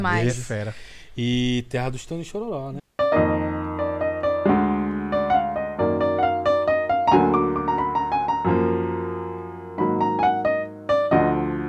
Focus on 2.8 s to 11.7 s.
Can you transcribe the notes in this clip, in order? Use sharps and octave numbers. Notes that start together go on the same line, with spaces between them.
D5
F2 D#3 A#3 D#5
D5
D#5
D5
D2 D3 G#3
D5
F#5
F5
D#5
F#2 D#3 A#3 D5
D5
F#5
F5
D5
D#5
F5
A#5
D2 D3 F#3 A#3 G#5
D6
D6
A#5
B5
A#5
G#5
A#5
F#2 F3 A#3
G#2 D#3 F#3 A#3 B5
A#5
G#5
F#5
D#5
D5
D2 D3 F3 D#5